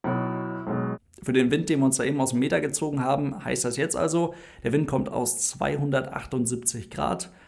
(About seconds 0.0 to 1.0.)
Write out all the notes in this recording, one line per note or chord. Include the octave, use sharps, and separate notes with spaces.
B1 B2 F#3 E4
B1 B2 F#3 G#3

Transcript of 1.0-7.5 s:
Für den Wind, den wir uns da eben aus dem Meter gezogen haben, heißt das jetzt also, der Wind kommt aus 278 Grad